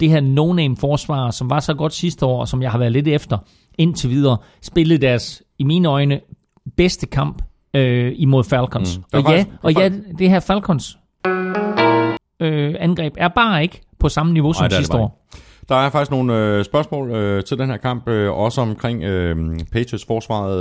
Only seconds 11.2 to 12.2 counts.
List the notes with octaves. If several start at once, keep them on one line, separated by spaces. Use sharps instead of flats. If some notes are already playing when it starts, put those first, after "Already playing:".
F#3
G#3
A#2 E4 A#4